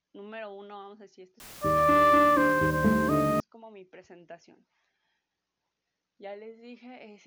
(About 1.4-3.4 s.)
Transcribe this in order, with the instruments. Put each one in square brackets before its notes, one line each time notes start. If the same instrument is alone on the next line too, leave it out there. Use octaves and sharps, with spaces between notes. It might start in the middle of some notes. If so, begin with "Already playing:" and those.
[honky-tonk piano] D#2 [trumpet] D5
[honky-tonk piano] D4
D4
[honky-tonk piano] D4 [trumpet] C5
[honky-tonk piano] D#2
[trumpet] C5
[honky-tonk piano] A3
[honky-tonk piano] D3 [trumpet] D#5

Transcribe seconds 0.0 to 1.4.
número uno, vamos a decir, esto